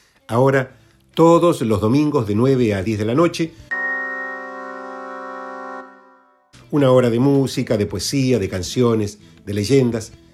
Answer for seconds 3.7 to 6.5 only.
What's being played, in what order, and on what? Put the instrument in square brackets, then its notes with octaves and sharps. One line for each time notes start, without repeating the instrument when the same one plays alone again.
[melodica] G3 C4 F#4 [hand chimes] A#6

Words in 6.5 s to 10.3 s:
una hora de música, de poesía, de canciones, de leyendas,